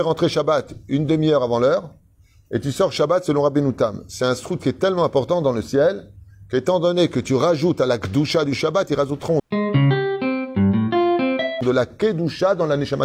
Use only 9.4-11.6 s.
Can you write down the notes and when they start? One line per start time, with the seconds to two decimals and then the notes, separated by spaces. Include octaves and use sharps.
9.52 G#3
9.74 C#3
9.91 G4
10.22 C4
10.56 G2
10.73 A2
10.92 F4
11.19 C4
11.39 E5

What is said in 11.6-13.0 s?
de la Kedusha dans la Neshama